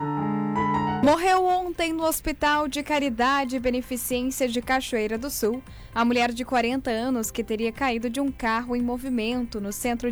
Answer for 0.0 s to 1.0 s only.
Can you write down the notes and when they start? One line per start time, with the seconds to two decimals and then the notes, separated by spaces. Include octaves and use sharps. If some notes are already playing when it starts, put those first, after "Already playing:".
Already playing: D3 A#5
0.17 G#3
0.55 D3 B5
0.74 A#5
0.87 F#5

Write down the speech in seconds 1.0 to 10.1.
Morreu ontem no Hospital de Caridade e Beneficência de Cachoeira do Sul a mulher de 40 anos que teria caído de um carro em movimento no centro